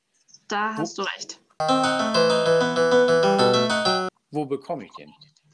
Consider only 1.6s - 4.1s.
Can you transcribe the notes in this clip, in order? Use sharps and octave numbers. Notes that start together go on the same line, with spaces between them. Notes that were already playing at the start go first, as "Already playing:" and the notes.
Already playing: D#3
C4
D#4 F#5
A3
E3 C5
D#4
E3
B3
E3
B3
E3
G3
B2 A4
A3 E5
D#4 F#5
F#3 G5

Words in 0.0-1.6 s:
Da hast wo, du recht.